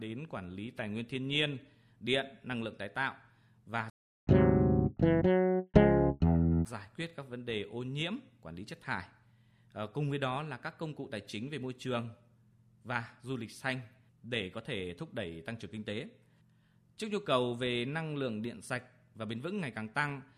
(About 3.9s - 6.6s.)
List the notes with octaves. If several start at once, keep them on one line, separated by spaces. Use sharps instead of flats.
D2 G#2 C3 F#3
F#1 E3
F#3
C#2 F3 G#3
E2